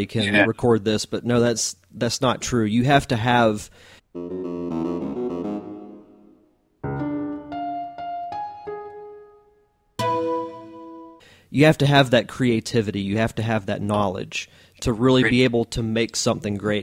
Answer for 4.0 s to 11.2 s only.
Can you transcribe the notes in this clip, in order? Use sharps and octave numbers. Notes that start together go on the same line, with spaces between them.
F2
F#2
F2
E2
F2
C#2
B2
F2
G#2
C#2
D4
F5
F5
G#5
G#4
E4 B4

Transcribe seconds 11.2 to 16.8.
you have to have that creativity. You have to have that knowledge to really be able to make something great.